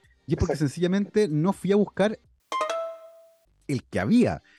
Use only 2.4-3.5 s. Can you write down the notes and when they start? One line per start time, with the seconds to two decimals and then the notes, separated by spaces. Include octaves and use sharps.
2.52 C6
2.61 D#5
2.70 E5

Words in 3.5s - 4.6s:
el que había.